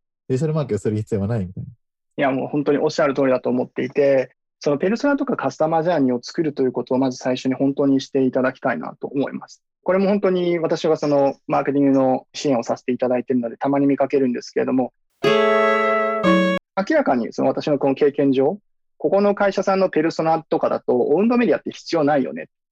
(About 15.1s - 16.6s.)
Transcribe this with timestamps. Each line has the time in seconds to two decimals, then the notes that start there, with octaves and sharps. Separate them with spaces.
15.24 A3 G#4 C#5 E5
16.24 F#3 E4 C#5 C#6